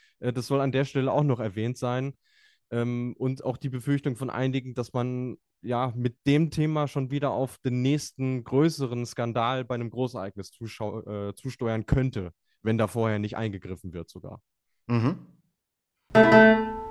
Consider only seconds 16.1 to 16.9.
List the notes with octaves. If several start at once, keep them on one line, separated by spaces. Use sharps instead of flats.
A3
E4
A3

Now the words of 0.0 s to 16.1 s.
Äh, das soll an der Stelle auch noch erwähnt sein. Ähm, und auch die Befürchtung von einigen, dass man ja mit dem Thema schon wieder auf den nächsten größeren Skandal bei einem Großereignis äh, zusteuern könnte, wenn da vorher nicht eingegriffen wird sogar. Mhm.